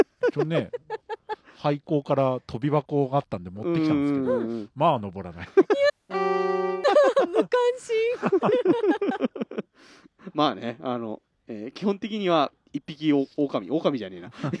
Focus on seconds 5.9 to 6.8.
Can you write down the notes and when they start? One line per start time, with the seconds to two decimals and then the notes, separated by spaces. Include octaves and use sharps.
6.11 F#3 G4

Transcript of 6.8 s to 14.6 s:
無関心。まあねあの、えー基本的には一匹お狼狼じゃねえな。